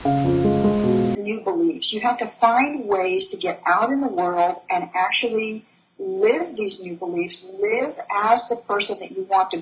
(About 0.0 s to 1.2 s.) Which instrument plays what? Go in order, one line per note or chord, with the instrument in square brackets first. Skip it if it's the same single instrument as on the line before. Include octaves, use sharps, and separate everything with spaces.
[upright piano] C#3 F5
F2
G#3
G#3
B2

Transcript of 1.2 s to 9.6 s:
new beliefs. You have to find ways to get out in the world and actually live these new beliefs, live as the person that you want to